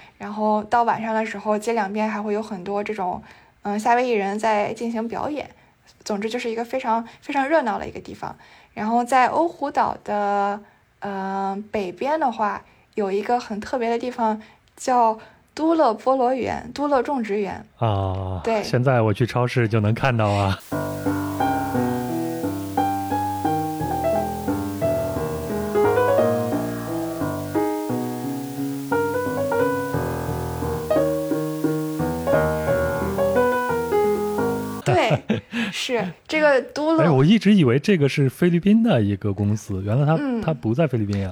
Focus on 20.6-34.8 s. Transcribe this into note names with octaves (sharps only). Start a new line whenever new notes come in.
G1
G2
C#2 G5
B2
E3
G2
G2 G5
G2 G#5
D#3 G5
E1 G#5
G5
E5
G#3 G5
G2
E1 E5
D#2
G#3
G#4
G#2 A#4
B4
C#5
A#2 D#5
A#1
E3
G1
D#4 G#4
B2
C#3
C#3
G2 A#4
B4
G#1
C#5
A#4
C#3 B4
E1
E1
D#2
D#5
D#3 C#5
D#3
D#3
E2
C#5
D#2 D#5
E1 C#5
G3
C#5
B3 B4
B4
E2 A#4
G#4
G#3
G#4
G#1 A#4